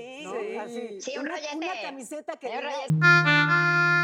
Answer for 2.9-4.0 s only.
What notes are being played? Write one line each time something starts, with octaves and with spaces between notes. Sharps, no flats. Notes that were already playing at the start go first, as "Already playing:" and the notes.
Already playing: D#3
F4
D4
F4